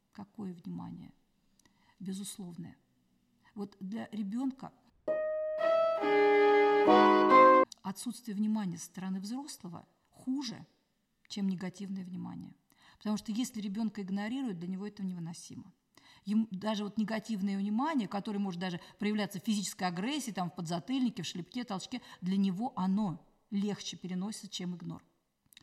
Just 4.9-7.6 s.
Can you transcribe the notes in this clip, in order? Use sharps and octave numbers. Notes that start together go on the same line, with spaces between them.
D#5
E5
D4 G#4
G#3 D#4 F#4 B4
C4 C5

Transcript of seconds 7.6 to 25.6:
отсутствие внимания со стороны взрослого хуже, чем негативное внимание. Потому что если ребенка игнорируют, для него это невыносимо. Ему даже вот негативное внимание, которое может даже проявляться в физической агрессии, там, в подзатыльнике, в шлепке, толчке, для него оно легче переносится, чем игнор.